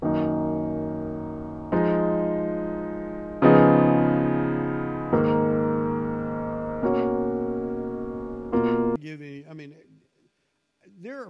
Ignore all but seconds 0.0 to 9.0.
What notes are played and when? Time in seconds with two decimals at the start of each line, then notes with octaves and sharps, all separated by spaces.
0.02 F#2 D#3 A#3 D#4
1.72 F3 G#3 D#4
3.42 C#3 F3 B3 D#4 G#4
5.12 G#2 D#3 A#3
6.82 B2 A#3 C#4 F#4
8.52 B2 A#3 F4